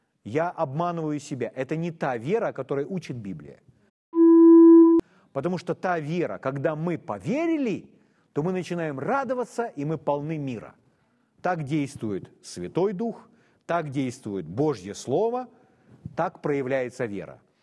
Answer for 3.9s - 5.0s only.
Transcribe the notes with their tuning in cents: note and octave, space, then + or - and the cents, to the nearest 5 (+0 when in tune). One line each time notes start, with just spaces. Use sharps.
E4 +15